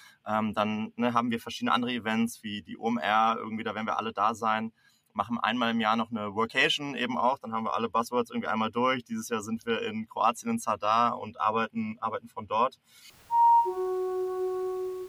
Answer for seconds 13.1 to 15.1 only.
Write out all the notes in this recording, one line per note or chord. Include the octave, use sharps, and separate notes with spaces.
A#5
F#4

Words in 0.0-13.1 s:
Ähm, dann ne, haben wir verschiedene andere Events wie die OMR, irgendwie, da werden wir alle da sein machen einmal im Jahr noch eine Workation eben auch. Dann haben wir alle Buzzwords irgendwie einmal durch. Dieses Jahr sind wir in Kroatien in Zadar und arbeiten, arbeiten von dort.